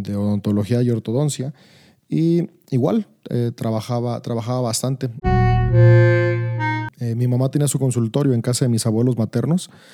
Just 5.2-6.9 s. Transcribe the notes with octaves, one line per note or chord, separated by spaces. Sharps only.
D#1 F#3 F#4
A#2 F3
D#4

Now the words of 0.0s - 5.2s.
odontología y ortodoncia. Y igual, eh, trabajaba, trabajaba bastante.